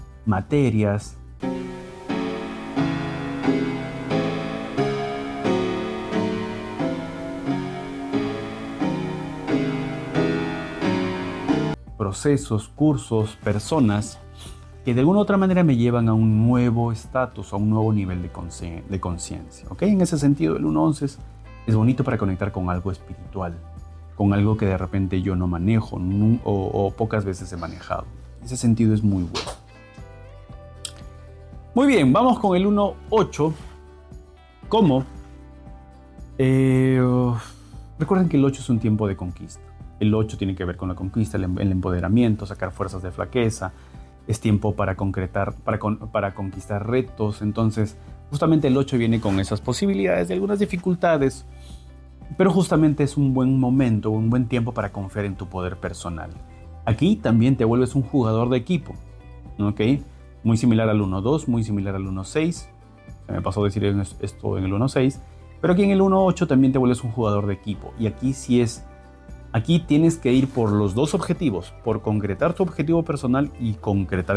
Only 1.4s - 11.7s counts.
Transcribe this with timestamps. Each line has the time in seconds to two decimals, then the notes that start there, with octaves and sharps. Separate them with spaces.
1.42 C3 F#3 C4
2.09 A1 A2 F#3 A3 C#4
2.76 F#1 E2 C#3 E3
3.43 C2 C3 E3 G#3 C#4
4.10 A1 A2 E3 G#3 C4
4.77 C#2 C#3 G#3
5.44 A2 F#3 C4 F#4
6.12 G#2 F#3 A3
6.79 F#2 E3 C4 E4
7.46 C#2 C#3 F#3
8.13 A1 A2 G#3 C#4
8.80 F#2 D#3 F#3 C4
9.48 C2 C3 D#3 G#3 C#4
10.15 E2 C3 E3 G#3 D#4
10.81 A1 G#2 F#3 C#4
11.48 F#2 D#3 A3